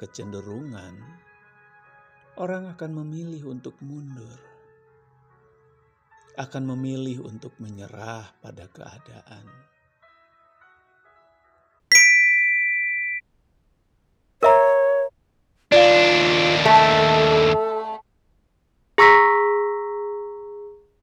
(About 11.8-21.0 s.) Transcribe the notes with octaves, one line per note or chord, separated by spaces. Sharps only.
B6 D7
A#4 C#5 E5 A#5
D#2 D4 F4 D5 F5
A3 A4
G#4 A#5 C#6 E6 A#6 B6